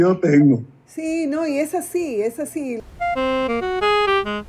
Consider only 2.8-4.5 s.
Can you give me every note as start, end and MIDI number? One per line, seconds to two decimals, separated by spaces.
3.01 3.12 77
3.16 3.44 60
3.48 3.61 58
3.61 3.79 66
3.81 4.05 68
4.07 4.20 67
4.25 4.38 56